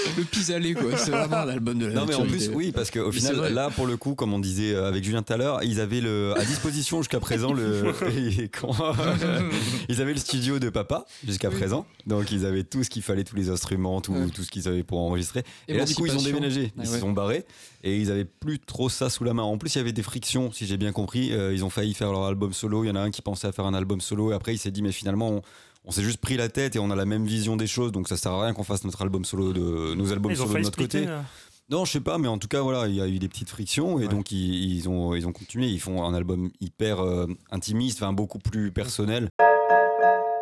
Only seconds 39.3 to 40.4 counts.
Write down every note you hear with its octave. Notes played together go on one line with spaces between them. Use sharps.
A4 D5 F5 A#5
A4 D5 F5 A#5
A4 D5 F5 A#5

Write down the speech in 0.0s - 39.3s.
Le pis-aller, quoi. C'est vraiment l'album de la Non mais en maturité. plus oui parce qu'au final là pour le coup comme on disait euh, avec Julien tout à l'heure ils avaient le à disposition jusqu'à présent le ils avaient le studio de papa jusqu'à présent donc ils avaient tout ce qu'il fallait tous les instruments tout, Ouais. tout ce qu'ils avaient pour enregistrer et là du coup ils ont déménagé Ah ils se ouais. sont barrés et ils avaient plus trop ça sous la main en plus il y avait des frictions si j'ai bien compris Euh, ils ont failli faire leur album solo il y en a un qui pensait à faire un album solo et après il s'est dit mais finalement on, on s'est juste pris la tête et on a la même vision des choses donc ça sert à rien qu'on fasse notre album solo de nos albums ils ont solo de notre splitter côté là. non, je sais pas, mais en tout cas, voilà, il y a eu des petites frictions et Ouais. donc ils, ils ont ils ont continué. Ils font un album hyper euh, intimiste, enfin beaucoup plus personnel.